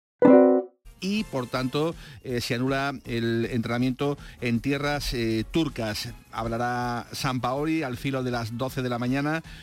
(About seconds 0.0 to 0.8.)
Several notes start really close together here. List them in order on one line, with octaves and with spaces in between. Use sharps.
B4 D4 C4 D5 F#4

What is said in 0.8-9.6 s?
y por tanto eh, se anula el entrenamiento en tierras eh, turcas. Hablará San Paoli al filo de las 12 de la mañana